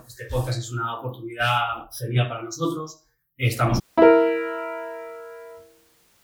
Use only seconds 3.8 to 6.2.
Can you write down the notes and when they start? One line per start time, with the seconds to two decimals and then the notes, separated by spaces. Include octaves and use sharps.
3.98 E4 A#4